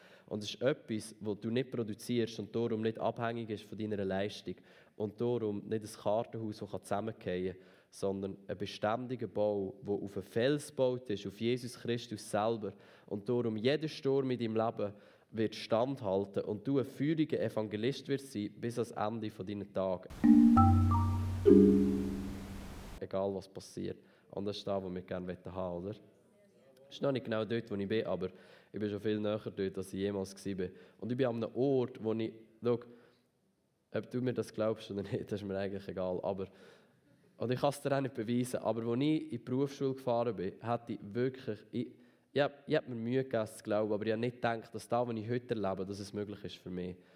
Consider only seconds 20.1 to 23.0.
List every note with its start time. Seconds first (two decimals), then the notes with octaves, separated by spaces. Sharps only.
20.24 A3 A#3 D4
20.56 F#2 G5 E6
20.91 A#5 D6
21.45 G3 C#4 D4 F4 G4 G#4